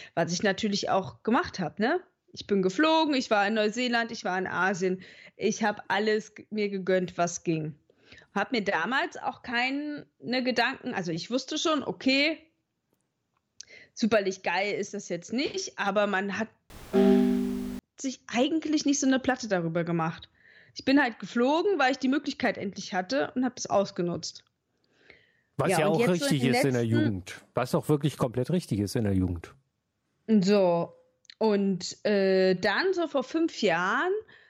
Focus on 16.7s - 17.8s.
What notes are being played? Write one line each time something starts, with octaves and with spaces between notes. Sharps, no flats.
G3 B3 G4